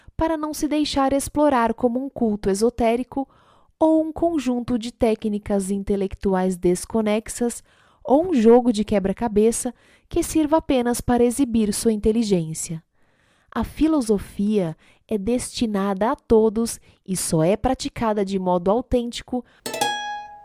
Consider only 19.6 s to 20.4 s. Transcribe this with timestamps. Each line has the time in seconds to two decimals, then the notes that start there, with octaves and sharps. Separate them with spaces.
19.66 A4
19.74 E5
19.81 G#5